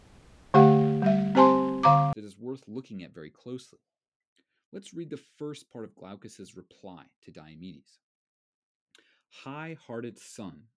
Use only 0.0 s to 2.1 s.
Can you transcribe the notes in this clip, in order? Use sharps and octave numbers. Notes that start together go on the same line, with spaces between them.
D3 A3 G4 F5 F#5
G3 E5
C4 G4 C5 G#5 A5 C6
D3 F5 A#5 D6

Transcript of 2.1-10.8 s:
that is worth looking at very closely. Let's read the first part of Glaucus's reply to Diomedes. High hearted son